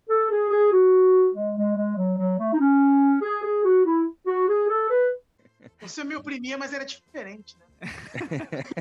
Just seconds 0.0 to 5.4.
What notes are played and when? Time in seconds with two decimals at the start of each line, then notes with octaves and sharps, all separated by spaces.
0.09 A4
0.30 G#4
0.50 G#4
0.72 F#4
1.34 G#3
1.56 G#3
1.76 G#3
1.97 F#3
2.18 F#3
2.38 A3
2.53 D#4
2.60 C#4
3.22 G#4
3.43 G#4
3.65 F#4
3.85 E4
4.27 F#4
4.48 G#4
4.69 A4
4.90 B4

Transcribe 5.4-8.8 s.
Você me oprimia, mas era diferente, né?